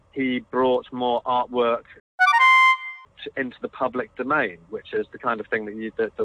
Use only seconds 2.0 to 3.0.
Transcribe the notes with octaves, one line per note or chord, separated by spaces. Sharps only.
F#5
D6
A#5
C6